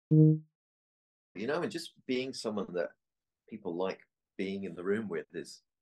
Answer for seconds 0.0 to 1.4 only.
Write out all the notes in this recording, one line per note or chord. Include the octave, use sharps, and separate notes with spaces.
D#3